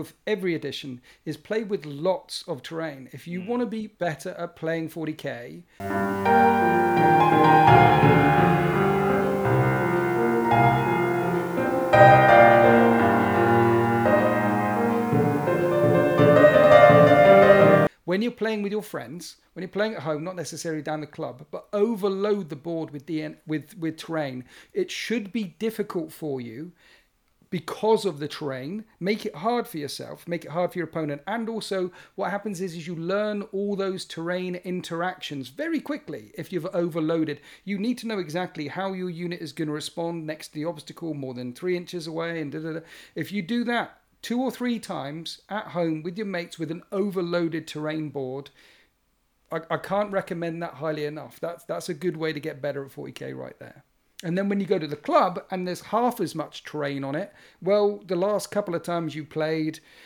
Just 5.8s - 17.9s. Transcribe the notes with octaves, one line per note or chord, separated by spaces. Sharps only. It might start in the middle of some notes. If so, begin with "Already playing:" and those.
Already playing: G2
G2
A#3 G5 A#5
F3
D#3 G5 A#5
G#5 C6
D#3
G5 A#5
D2 F5 G#5
D3
F2
G3
C4
C2
F3
A#3
A#5
C2 F5 G#5
F3
F3
C4
C2 D#5 G5
A#2 D5 F5
A#3 C5
G2
A#2
A#2
G#2 C5 D#5
G#2
A#3
D3
F3 C5
D5
D3
C5
D3 D5
C5 D#5
C4 D5
D#5
D5 F5
D3
D5 F5
G3 D5 F5
C5 D#5
D#3 D5